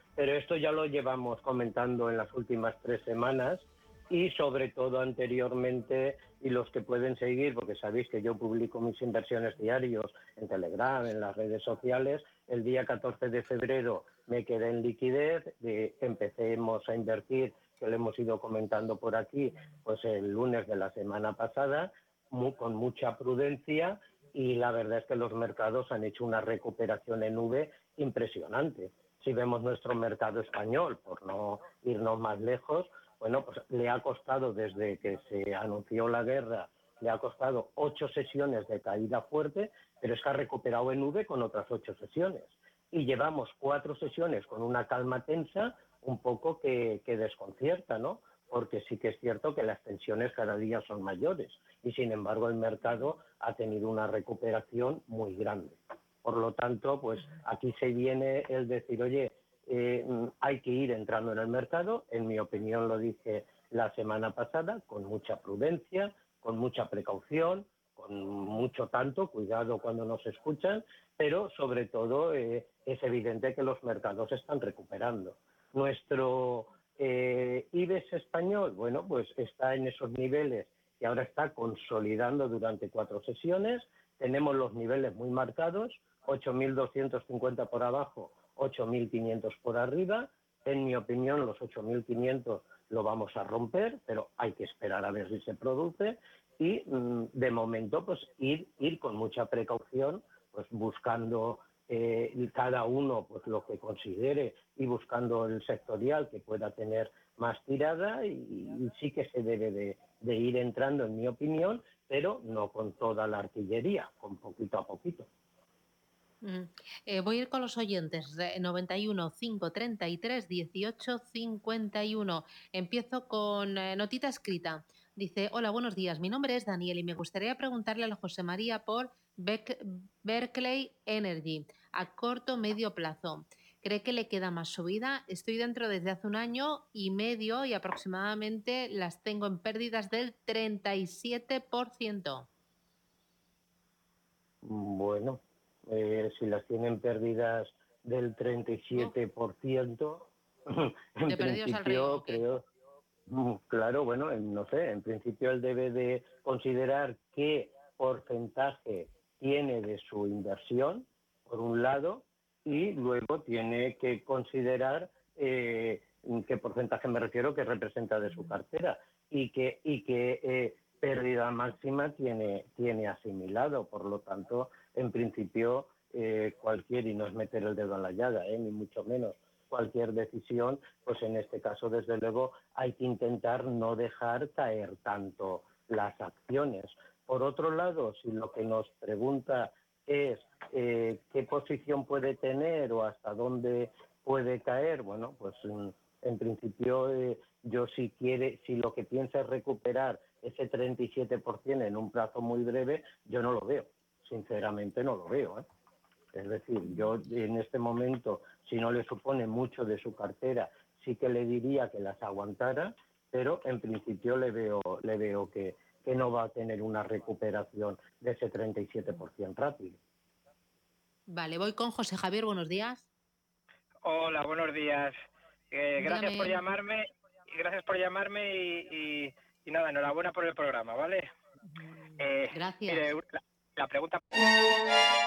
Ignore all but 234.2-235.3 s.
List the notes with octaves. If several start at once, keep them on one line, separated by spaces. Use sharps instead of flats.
A3 A#5
D5 F5 G#5 B5 F6